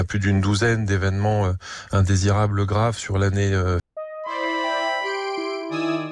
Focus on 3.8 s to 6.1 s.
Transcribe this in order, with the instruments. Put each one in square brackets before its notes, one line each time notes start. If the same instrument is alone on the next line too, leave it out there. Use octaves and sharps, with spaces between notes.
[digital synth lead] D#5
[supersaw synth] E4 C5 D5 [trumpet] B5 [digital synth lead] C6
[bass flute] E5 [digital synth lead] G5
[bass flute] G4 [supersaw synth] C6 D7
[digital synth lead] E4
[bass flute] D#3 [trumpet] D5 [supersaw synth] G#5 D#6 E6